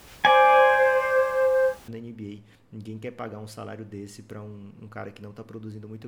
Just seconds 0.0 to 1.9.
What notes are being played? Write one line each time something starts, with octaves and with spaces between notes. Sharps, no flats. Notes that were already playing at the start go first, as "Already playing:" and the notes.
C5 D5 G#5